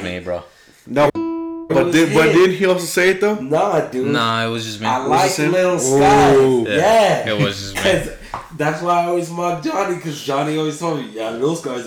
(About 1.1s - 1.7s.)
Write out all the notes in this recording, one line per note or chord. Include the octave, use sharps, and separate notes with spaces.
E4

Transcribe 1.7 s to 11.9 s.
It but was did but didn't he also say it though? Nah, dude. Nah, it was just me. I Was like this? Little Sky. Yeah. Yeah, it was just me. 'Cause That's why I always mock Johnny, because Johnny always told me, yeah, Lil Sky's